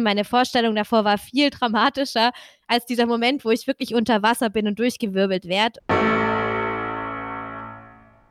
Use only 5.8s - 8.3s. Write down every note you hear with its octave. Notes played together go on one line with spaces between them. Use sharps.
A1 A3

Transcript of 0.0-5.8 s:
Meine Vorstellung davor war viel dramatischer als dieser Moment, wo ich wirklich unter Wasser bin und durchgewirbelt werde.